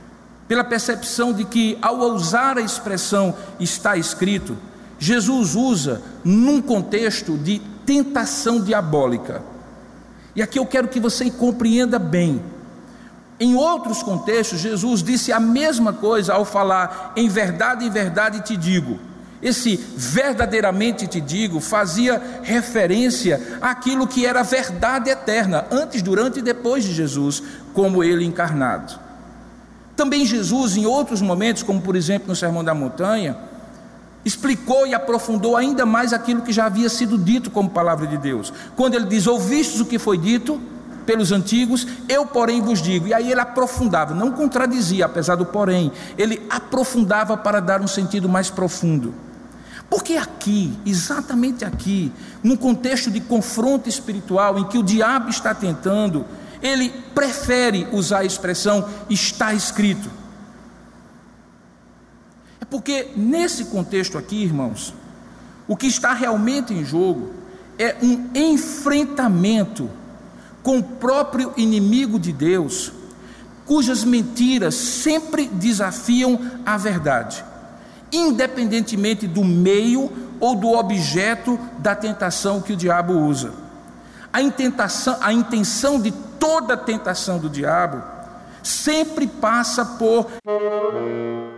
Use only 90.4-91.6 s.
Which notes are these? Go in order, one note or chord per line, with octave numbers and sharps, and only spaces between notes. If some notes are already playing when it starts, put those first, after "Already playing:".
G#3
G#3
G#3
A3
A#2